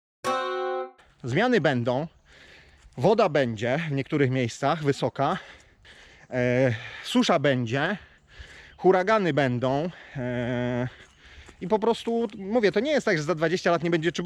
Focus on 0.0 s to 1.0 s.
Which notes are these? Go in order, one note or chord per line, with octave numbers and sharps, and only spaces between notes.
C4 F#4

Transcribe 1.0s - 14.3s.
zmiany będą, woda będzie w niektórych miejscach wysoka, e, susza będzie, huragany będą. E, I po prostu, mówię, to nie jest tak, że za 20 lat nie będzie czym